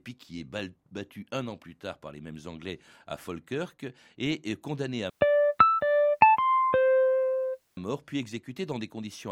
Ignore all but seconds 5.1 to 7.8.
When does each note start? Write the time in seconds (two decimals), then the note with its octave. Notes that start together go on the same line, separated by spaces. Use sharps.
5.22 D5
5.60 E6
5.82 D5
6.22 A5
6.38 C6
6.74 C5